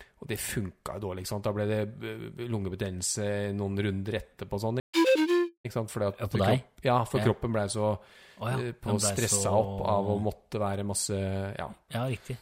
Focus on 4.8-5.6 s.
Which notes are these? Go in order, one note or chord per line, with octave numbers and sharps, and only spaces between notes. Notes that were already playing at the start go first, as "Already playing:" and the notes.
E4
C5
D#4
F4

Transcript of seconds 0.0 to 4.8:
Og det funka jo dårlig. ikke sant? Da ble det eh, lungebetennelse noen runder etterpå sånn.